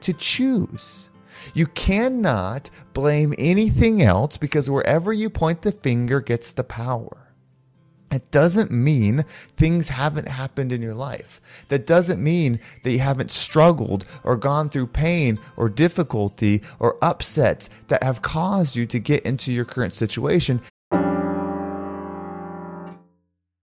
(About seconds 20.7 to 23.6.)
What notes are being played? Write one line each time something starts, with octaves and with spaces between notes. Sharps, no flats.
F2 G3 C#4 D4